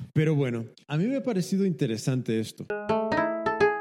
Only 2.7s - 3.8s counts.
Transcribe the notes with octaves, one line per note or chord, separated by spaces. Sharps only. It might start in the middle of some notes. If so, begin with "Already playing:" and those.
Already playing: G#3
A3
D#4
E4
A4
G#4